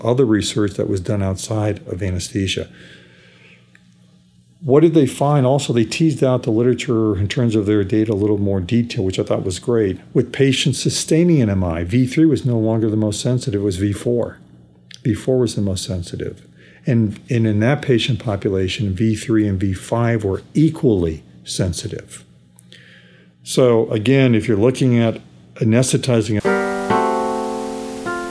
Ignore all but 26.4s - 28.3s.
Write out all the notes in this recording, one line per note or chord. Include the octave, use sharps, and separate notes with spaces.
G3 B3 A#4
A3 C4 F#4
F4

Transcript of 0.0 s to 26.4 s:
other research that was done outside of anesthesia. What did they find? Also, they teased out the literature in terms of their data a little more detail, which I thought was great. With patients sustaining an MI, V3 was no longer the most sensitive, it was V4. V4 was the most sensitive. And, and in that patient population, V3 and V5 were equally sensitive. So, again, if you're looking at anesthetizing